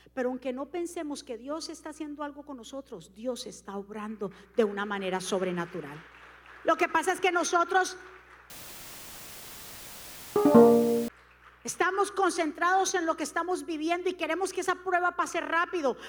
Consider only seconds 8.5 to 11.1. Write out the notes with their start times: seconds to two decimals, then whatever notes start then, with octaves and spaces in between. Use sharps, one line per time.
10.36 G#4
10.45 D4
10.55 A#3